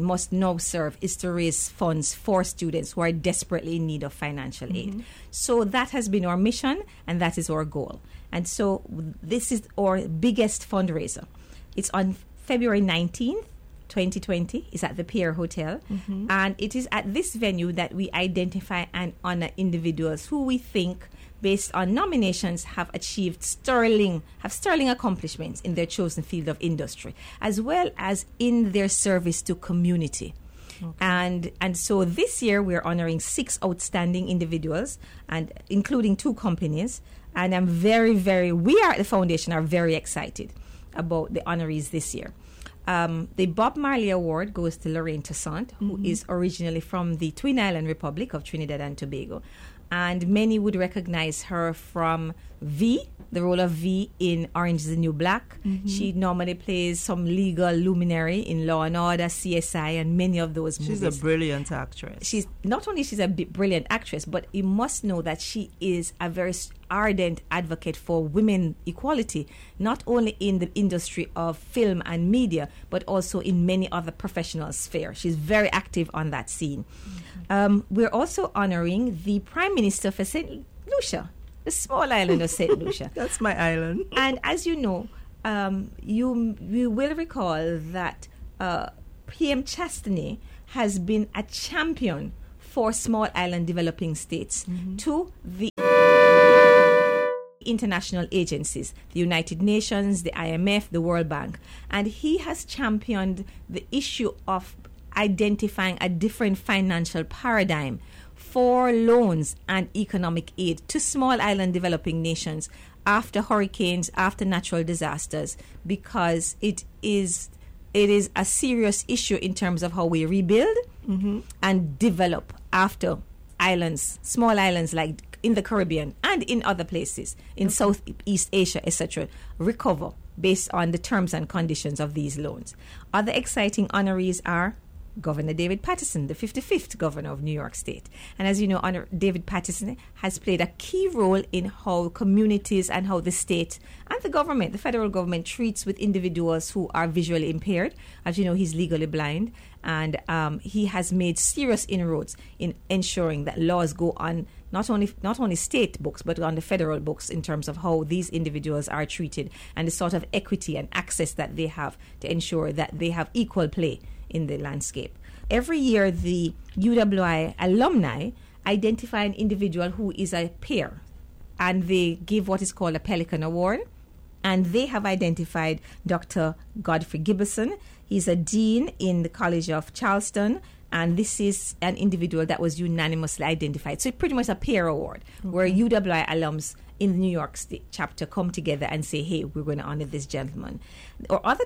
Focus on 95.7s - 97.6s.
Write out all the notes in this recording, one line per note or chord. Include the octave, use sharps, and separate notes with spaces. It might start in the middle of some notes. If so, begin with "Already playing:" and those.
B4 D5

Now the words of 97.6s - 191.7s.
international agencies, the United Nations, the IMF, the World Bank, and he has championed the issue of identifying a different financial paradigm for loans and economic aid to small island developing nations after hurricanes, after natural disasters, because it is it is a serious issue in terms of how we rebuild mm-hmm. and develop after islands, small islands like in the Caribbean and in other places in Southeast Asia, etc., recover based on the terms and conditions of these loans. Other exciting honorees are Governor David Paterson, the 55th governor of New York State. And as you know, Honor David Paterson has played a key role in how communities and how the state and the government, the federal government, treats with individuals who are visually impaired. As you know, he's legally blind, and um, he has made serious inroads in ensuring that laws go on not only not only state books but on the federal books in terms of how these individuals are treated and the sort of equity and access that they have to ensure that they have equal play in the landscape. Every year, the UWI alumni identify an individual who is a peer, and they give what is called a Pelican Award. And they have identified Dr. Godfrey Gibbison. He's a dean in the College of Charleston, and this is an individual that was unanimously identified. So it's pretty much a peer award where UWI alums in the New York State chapter come together and say, hey, we're going to honor this gentleman. Our other